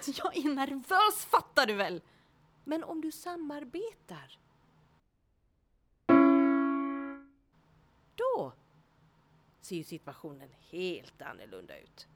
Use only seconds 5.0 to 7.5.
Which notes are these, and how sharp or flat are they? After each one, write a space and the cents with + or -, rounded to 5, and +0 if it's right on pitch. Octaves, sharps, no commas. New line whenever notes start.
C#4 +0 E4 +30